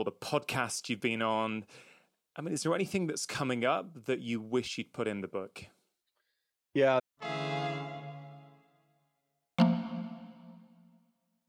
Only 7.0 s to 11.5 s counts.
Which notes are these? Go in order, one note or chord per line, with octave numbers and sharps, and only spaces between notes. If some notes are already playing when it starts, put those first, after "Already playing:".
D3 E3 A3 C#4 G#4 E5 F5
F3 A3 A#3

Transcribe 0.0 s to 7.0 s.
the podcasts you've been on. I mean, is there anything that's coming up that you wish you'd put in the book? Yeah,